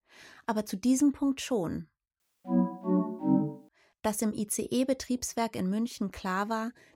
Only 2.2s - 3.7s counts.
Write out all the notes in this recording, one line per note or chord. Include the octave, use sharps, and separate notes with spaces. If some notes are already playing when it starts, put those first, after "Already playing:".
F#3 B3 E4
F#3 A3 D4 F#4
D3 G3 C4 D#4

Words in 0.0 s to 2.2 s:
Aber zu diesem Punkt schon.